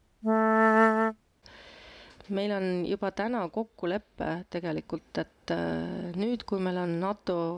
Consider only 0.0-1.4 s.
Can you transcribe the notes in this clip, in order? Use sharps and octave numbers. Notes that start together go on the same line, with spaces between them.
A3